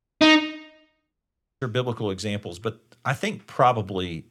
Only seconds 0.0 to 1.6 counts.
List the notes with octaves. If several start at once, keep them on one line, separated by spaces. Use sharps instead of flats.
D#4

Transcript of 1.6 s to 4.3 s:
are biblical examples, but I think probably